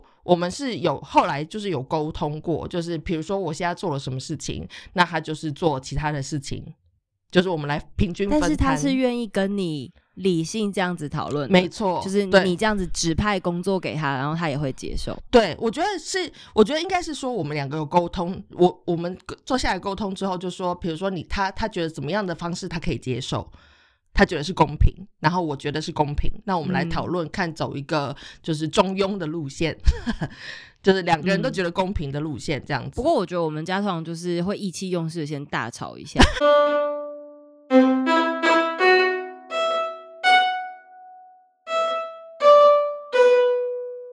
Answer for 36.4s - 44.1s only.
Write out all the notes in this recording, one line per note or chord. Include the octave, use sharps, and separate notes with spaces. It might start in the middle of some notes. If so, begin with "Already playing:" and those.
Already playing: D4
C4
E4
E4
F#4
E5
F#5
E5
D5
B4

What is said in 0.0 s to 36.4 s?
我们是有后来就是有沟通过，就是比如说我现在做了什么事情，那他就是做其他的事情。就是我们来平均分但是他是愿意跟你理性这样子讨论，没错，就是你这样子指派工作给他，然后他也会接受。对，我觉得是，我觉得应该是说我们两个有沟通，我我们坐下来沟通之后，就说，比如说你他他觉得怎么样的方式他可以接受，他觉得是公平，然后我觉得是公平，那我们来讨论看走一个就是中庸的路线。就是两个人都觉得公平的路线这样子。不过我觉得我们家通常就是会意气用事，先大吵一下，